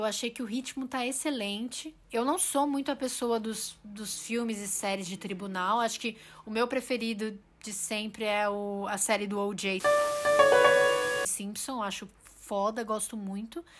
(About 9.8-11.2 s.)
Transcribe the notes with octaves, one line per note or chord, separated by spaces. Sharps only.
D5
D5
C#5
B4
C#5